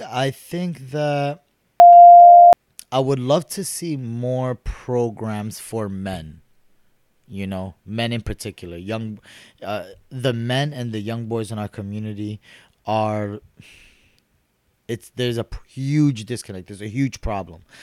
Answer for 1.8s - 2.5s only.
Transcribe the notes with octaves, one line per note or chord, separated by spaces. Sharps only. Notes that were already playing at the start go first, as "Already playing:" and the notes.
Already playing: F5
F5
D#5